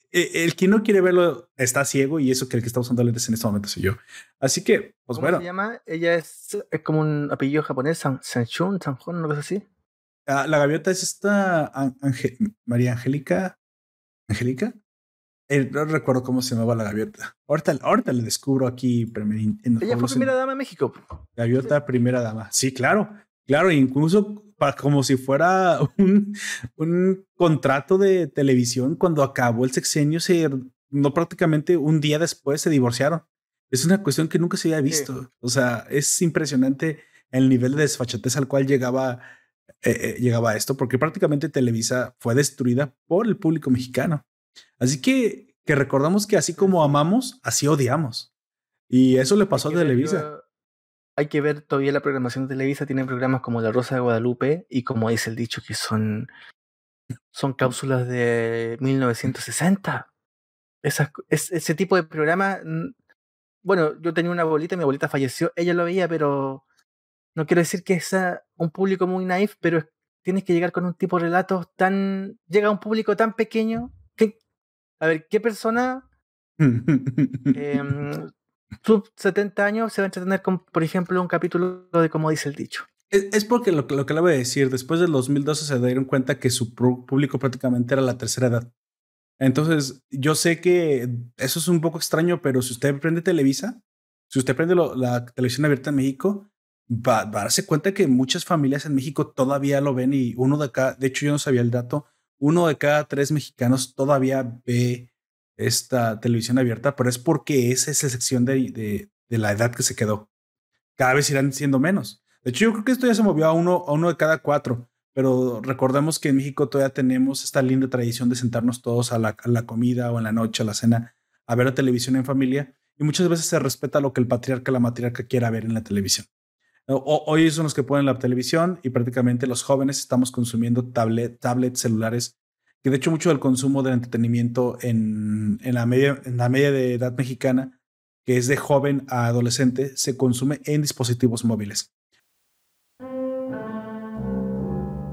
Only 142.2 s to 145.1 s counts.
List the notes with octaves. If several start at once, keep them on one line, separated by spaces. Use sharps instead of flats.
C4
A3
C2
D2